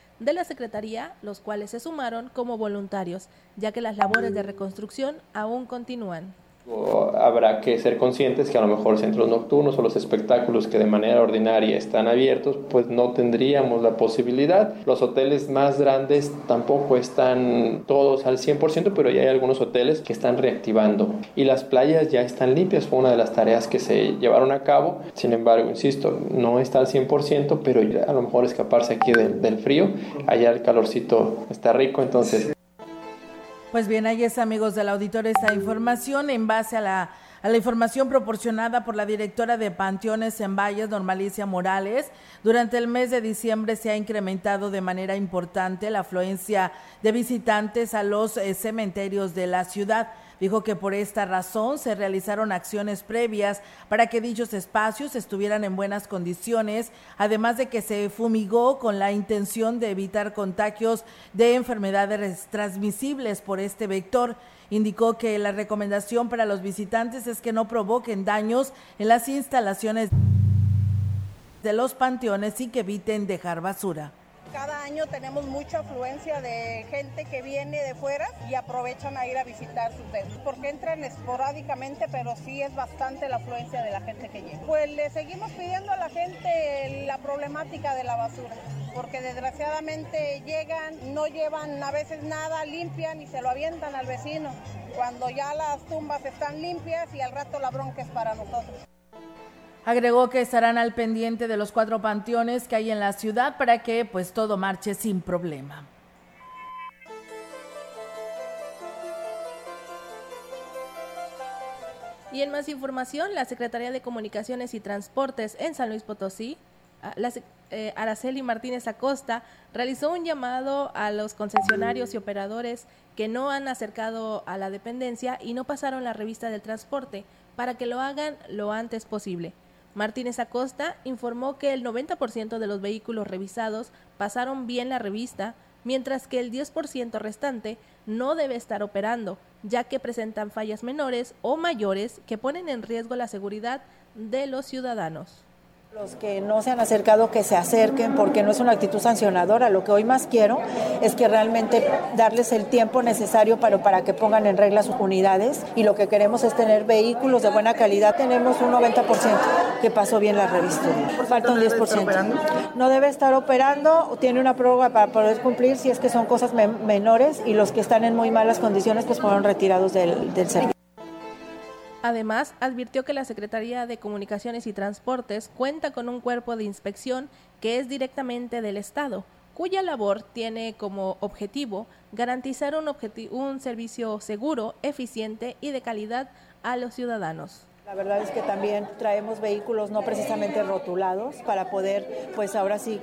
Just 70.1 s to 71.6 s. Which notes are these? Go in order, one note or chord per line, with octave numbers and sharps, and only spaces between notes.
G2 B2 D#3 G3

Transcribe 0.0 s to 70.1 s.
de la Secretaría, los cuales se sumaron como voluntarios, ya que las labores de reconstrucción aún continúan habrá que ser conscientes que a lo mejor centros nocturnos o los espectáculos que de manera ordinaria están abiertos, pues no tendríamos la posibilidad. Los hoteles más grandes tampoco están todos al 100%, pero ya hay algunos hoteles que están reactivando. Y las playas ya están limpias, fue una de las tareas que se llevaron a cabo. Sin embargo, insisto, no está al 100%, pero a lo mejor escaparse aquí del, del frío, allá el calorcito está rico, entonces pues bien, ahí es amigos del auditorio esta información en base a la, a la información proporcionada por la directora de Panteones en Valles, Normalicia Morales. Durante el mes de diciembre se ha incrementado de manera importante la afluencia de visitantes a los eh, cementerios de la ciudad. Dijo que por esta razón se realizaron acciones previas para que dichos espacios estuvieran en buenas condiciones, además de que se fumigó con la intención de evitar contagios de enfermedades transmisibles por este vector. Indicó que la recomendación para los visitantes es que no provoquen daños en las instalaciones